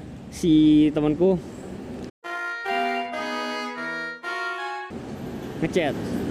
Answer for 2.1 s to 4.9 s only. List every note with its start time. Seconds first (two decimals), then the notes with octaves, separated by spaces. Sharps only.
2.25 F4 A#4
2.65 B3 G4 F5
3.13 B3 D#4 G#4
3.76 E3 A#4
4.24 F4 F#4 A#4
4.58 G#5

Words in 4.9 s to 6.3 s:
ngechat